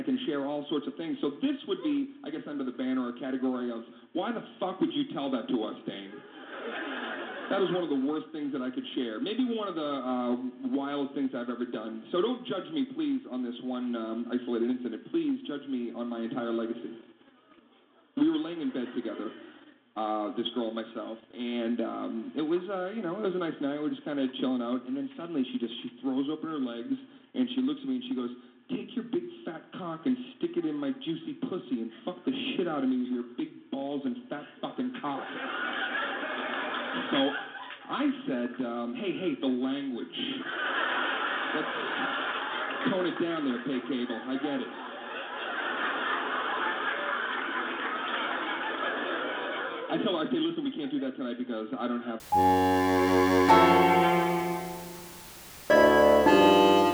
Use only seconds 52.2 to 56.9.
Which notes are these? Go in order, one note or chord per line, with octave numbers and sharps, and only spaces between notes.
F#2 G#5
F3 F#4 A4 E5
D2 E4 D5 D#5
G2 F3 D#4